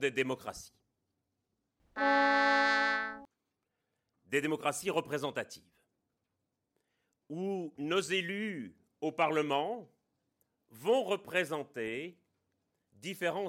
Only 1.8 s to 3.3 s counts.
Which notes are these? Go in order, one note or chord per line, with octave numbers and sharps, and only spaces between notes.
A3 C#4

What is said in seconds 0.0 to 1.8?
des démocraties,